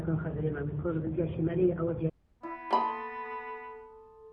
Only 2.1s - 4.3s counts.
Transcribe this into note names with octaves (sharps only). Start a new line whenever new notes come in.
B3 E4
A#3 A4 A5 B5 C6 D#6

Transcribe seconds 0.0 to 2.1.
يكون خلف الإمام. يكون بالجهة الشمالية أو الجهة